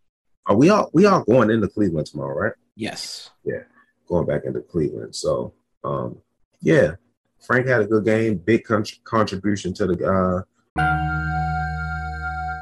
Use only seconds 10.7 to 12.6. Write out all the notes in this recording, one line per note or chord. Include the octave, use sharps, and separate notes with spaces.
D2 D#3 F#5 F6 G6